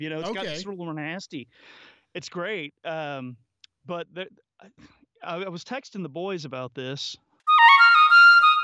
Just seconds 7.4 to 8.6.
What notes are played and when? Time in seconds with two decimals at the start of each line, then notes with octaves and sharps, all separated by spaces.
7.47 D#6
7.58 A#5
7.69 C#6
7.79 F6
7.95 D#6
8.10 F6
8.42 D#6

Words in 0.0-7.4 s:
You know, it's got Okay. this real nasty. It's great. Um, but I, I was texting the boys about this,